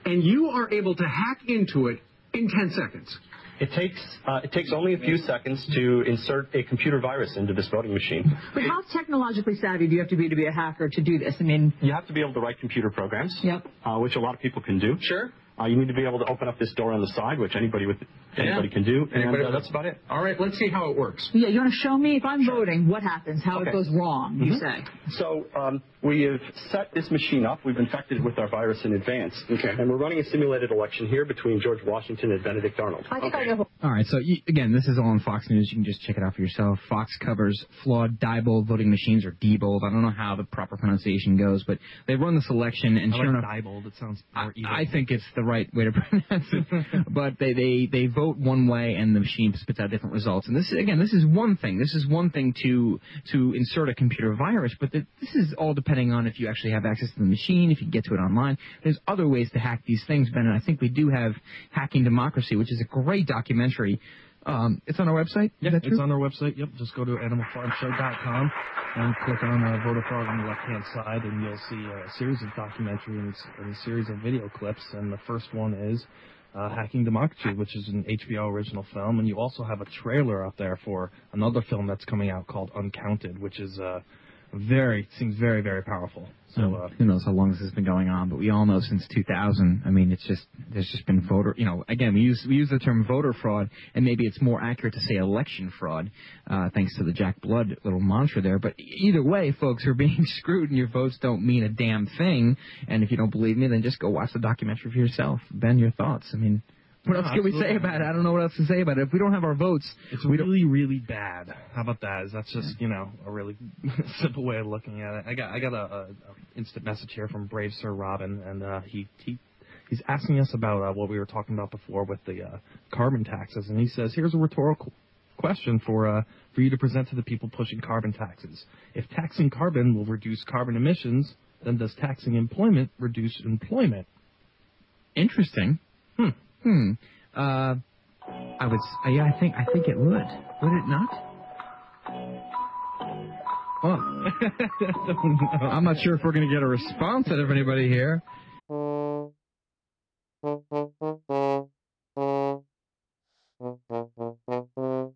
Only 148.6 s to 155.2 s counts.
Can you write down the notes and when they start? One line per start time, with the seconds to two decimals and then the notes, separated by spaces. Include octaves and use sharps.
148.71 D3
150.44 D3
150.72 D3
151.02 D#3
151.30 C#3
152.17 C#3
153.61 B2
153.91 A#2
154.19 A#2
154.48 B2
154.77 C3